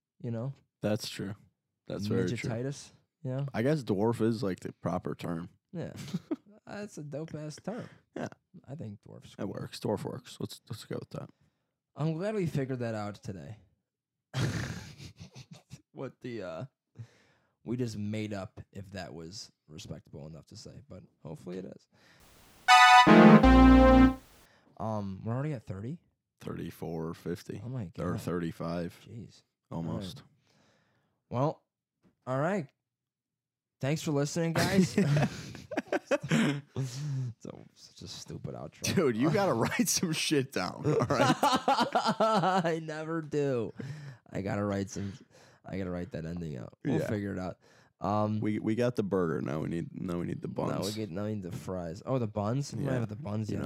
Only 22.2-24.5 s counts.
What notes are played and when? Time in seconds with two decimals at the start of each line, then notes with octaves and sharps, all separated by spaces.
22.68 F#5 A5 B5 D#6
23.07 D#3 F3 G#3 A3
23.43 A#1 C4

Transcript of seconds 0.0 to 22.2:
You know, That's true. That's very true. midgetitis. You know, I guess dwarf is like the proper term. yeah, that's a dope ass term. Yeah. I think dwarfs. It works. Dwarf works. Let's let's go with that. I'm glad we figured that out today. what the uh, We just made up if that was respectable enough to say, but hopefully it is.